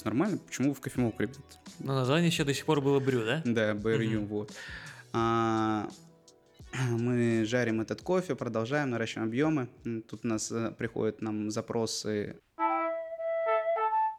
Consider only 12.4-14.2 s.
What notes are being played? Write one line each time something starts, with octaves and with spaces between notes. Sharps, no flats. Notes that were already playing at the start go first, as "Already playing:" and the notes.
E4 A5
G5
E5
E5
A4
A4 A5
A5